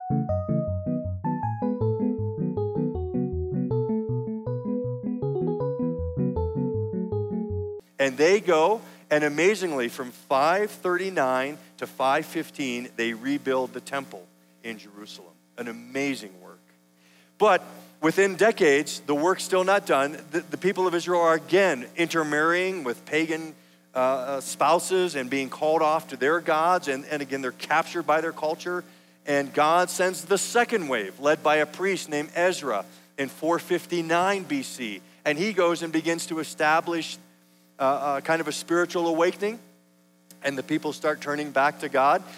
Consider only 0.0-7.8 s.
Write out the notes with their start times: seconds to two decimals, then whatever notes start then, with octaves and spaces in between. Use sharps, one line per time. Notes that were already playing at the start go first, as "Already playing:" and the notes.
Already playing: F#5
0.10 C#3 E3 A3
0.29 F#2 D#5
0.49 C#3 E3 A3
0.68 F#2
0.86 D#3 F#3 B3
1.05 F#2
1.24 D#3 F#3 B3 A5
1.43 A2 G#5
1.62 G#3 B3 B4
1.81 A2 A4
2.00 G#3 B3
2.19 G#2
2.38 D#3 F#3 B3
2.56 G#2 G#4
2.75 D#3 F#3 B3 A4
2.94 E2 F#4
3.14 C#3 F#3 B3
3.32 E2
3.52 C#3 F#3 B3
3.70 B2 A4
3.89 A3
4.09 B2
4.27 A3
4.47 B2 B4
4.65 G#3 B3
4.84 B2
5.03 G#3 B3
5.22 C#3 G#4
5.35 F#4
5.41 E3 B3
5.47 G#4
5.60 C#3 B4
5.79 E3 B3
5.98 E2
6.17 C#3 F#3 B3
6.36 E2 A4
6.55 C#3 F#3 B3
6.74 G#2
6.93 F#3 A3
7.12 G#2 G#4
7.31 F#3 A3
7.50 F#2